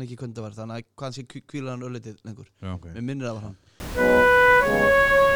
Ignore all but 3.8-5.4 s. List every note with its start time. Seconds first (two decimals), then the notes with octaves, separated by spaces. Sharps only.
3.96 G#2 F#3 B3 B4
4.62 D#2 C#3 G#3 B3 C#5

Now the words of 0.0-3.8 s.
ekki hvernig það var, þannig að kannski kvílar hann öllitið lengur. Já, mér minnir það var hann.